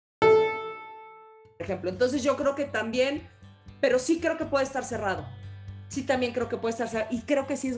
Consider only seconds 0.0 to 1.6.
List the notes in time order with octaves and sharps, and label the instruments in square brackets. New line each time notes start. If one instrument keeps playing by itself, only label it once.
[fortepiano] A4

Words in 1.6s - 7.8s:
ejemplo. Entonces yo creo que también, pero sí creo que puede estar cerrado. Sí, también creo que puede estar cerrado. Y creo que sí es